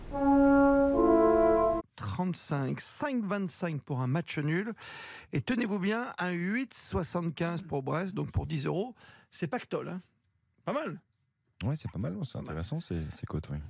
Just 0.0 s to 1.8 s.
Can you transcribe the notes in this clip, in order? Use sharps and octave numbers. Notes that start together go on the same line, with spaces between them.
C#4
A3 E4 F4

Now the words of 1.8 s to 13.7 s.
35, 5,25 pour un match nul. Et tenez-vous bien, un 8,75 pour Brest, donc pour 10 euros. C'est pactole, hein Pas mal. Ouais, c'est pas mal, c'est intéressant, c'est c'est cote, oui.